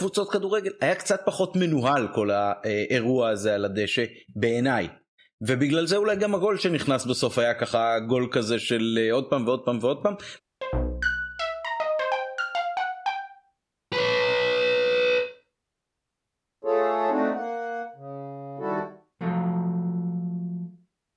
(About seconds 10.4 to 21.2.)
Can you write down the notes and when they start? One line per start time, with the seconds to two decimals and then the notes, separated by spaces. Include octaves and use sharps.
10.61 C5
10.73 B1
11.02 F#6
11.39 E5
11.65 A#5
11.80 D#5
11.99 C5
12.12 G5
12.38 F6
12.55 F5
12.77 F#5
13.06 G5
13.93 B4 C#5
16.65 A3 F4 G#4 A4 C#5
17.10 A3 C4 D4 D#4 F#4
17.35 A#3 F#5
17.96 C#3
18.59 D#2 G3 E4 F#4 A4
19.21 F3 F#3 A3 F4